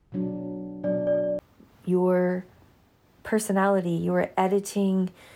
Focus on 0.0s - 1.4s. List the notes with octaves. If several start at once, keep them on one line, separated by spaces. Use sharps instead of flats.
B2 F#3 D4
B2 F#3 D4 D5
D5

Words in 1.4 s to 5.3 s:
your personality, you are editing